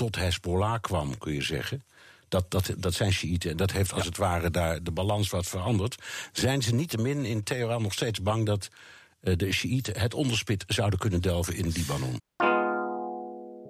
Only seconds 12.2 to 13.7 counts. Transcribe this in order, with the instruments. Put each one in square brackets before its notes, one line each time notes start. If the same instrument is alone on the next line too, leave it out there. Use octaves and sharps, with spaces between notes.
[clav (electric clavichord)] G#3 B3 D#4 F4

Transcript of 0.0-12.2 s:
tot Hezbollah kwam, kun je zeggen. Dat, dat, dat zijn Sjiiten. En dat heeft als ja. het ware daar de balans wat veranderd. Zijn ze niettemin in Teheran nog steeds bang dat de Sjiïten het onderspit zouden kunnen delven in Libanon.